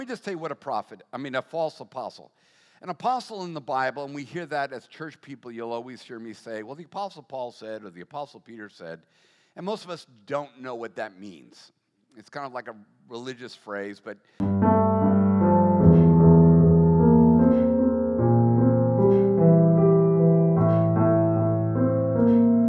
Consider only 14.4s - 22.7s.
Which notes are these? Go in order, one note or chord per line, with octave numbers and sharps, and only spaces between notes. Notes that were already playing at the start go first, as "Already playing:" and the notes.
Already playing: G2
A3
G2
F3
E2
E2
E2
A#3
C4
C4
A#2
C4
G3
E3
G4
E3
A2
A2
A2
C4
A#3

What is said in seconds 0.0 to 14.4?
just tell you what a prophet, I mean, a false apostle. An apostle in the Bible, and we hear that as church people, you'll always hear me say, well, the apostle Paul said, or the apostle Peter said, and most of us don't know what that means. It's kind of like a religious phrase, but